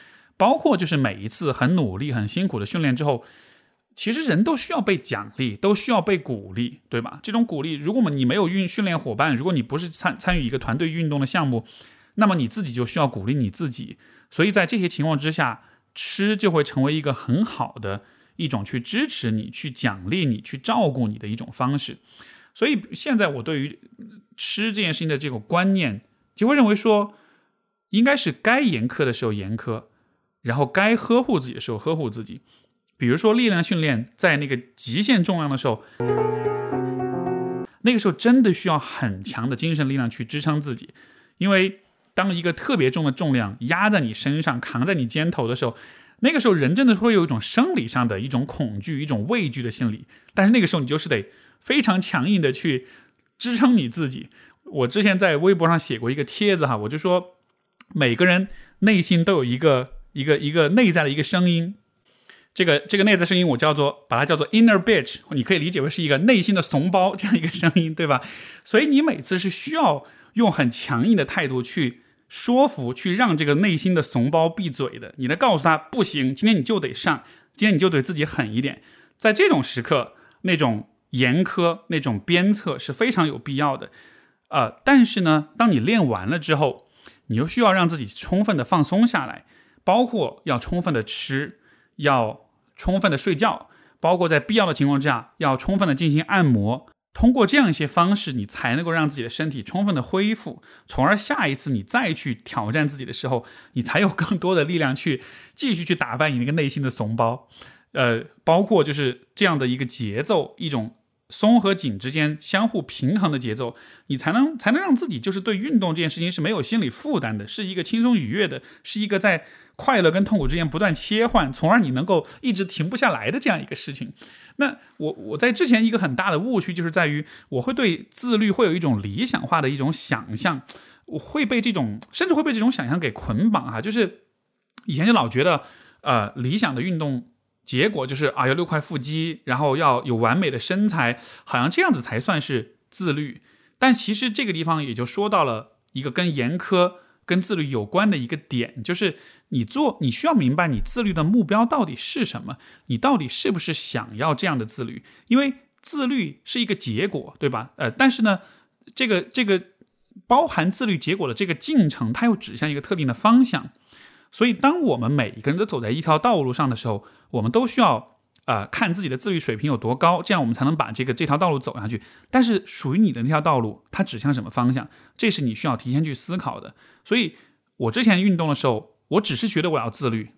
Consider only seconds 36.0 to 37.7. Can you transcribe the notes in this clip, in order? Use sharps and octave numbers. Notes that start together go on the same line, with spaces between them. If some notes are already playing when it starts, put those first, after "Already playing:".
Already playing: B2 A#4
G#4
A4
G#4
C3 F#4
F#4
F3
F#4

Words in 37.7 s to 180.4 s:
那个时候真的需要很强的精神力量去支撑自己，因为当一个特别重的重量压在你身上、扛在你肩头的时候，那个时候人真的会有一种生理上的一种恐惧、一种畏惧的心理。但是那个时候你就是得非常强硬的去支撑你自己。我之前在微博上写过一个帖子哈，我就说每个人内心都有一个一个一个内在的一个声音。这个这个内在声音，我叫做把它叫做 inner bitch，你可以理解为是一个内心的怂包这样一个声音，对吧？所以你每次是需要用很强硬的态度去说服、去让这个内心的怂包闭嘴的。你来告诉他不行，今天你就得上，今天你就得自己狠一点。在这种时刻，那种严苛、那种鞭策是非常有必要的。呃，但是呢，当你练完了之后，你又需要让自己充分的放松下来，包括要充分的吃。要充分的睡觉，包括在必要的情况之下，要充分的进行按摩。通过这样一些方式，你才能够让自己的身体充分的恢复，从而下一次你再去挑战自己的时候，你才有更多的力量去继续去打败你那个内心的怂包。呃，包括就是这样的一个节奏，一种松和紧之间相互平衡的节奏，你才能才能让自己就是对运动这件事情是没有心理负担的，是一个轻松愉悦的，是一个在。快乐跟痛苦之间不断切换，从而你能够一直停不下来的这样一个事情。那我我在之前一个很大的误区就是在于，我会对自律会有一种理想化的一种想象，我会被这种甚至会被这种想象给捆绑哈。就是以前就老觉得，呃，理想的运动结果就是啊，要六块腹肌，然后要有完美的身材，好像这样子才算是自律。但其实这个地方也就说到了一个跟严苛。跟自律有关的一个点，就是你做，你需要明白你自律的目标到底是什么，你到底是不是想要这样的自律？因为自律是一个结果，对吧？呃，但是呢，这个这个包含自律结果的这个进程，它又指向一个特定的方向。所以，当我们每一个人都走在一条道路上的时候，我们都需要。呃，看自己的自律水平有多高，这样我们才能把这个这条道路走下去。但是属于你的那条道路，它指向什么方向，这是你需要提前去思考的。所以，我之前运动的时候，我只是觉得我要自律。